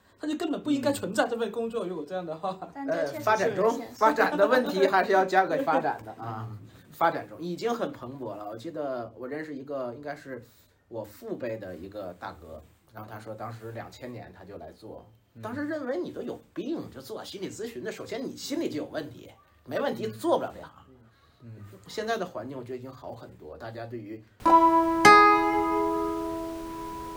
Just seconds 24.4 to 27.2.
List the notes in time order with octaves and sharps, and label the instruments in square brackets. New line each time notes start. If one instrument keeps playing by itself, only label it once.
[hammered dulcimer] E4 E5 B5
[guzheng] G#4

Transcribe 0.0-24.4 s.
他就根本不应该存在这份工作。如果这样的话，呃发展中发展的问题还是要交给发展的啊。发展中已经很蓬勃了。我记得我认识一个，应该是我父辈的一个大哥，然后他说当时两千年他就来做，当时认为你都有病，就做心理咨询的，首先你心里就有问题，没问题做不了这行。嗯现在的环境我觉得已经好很多，大家对于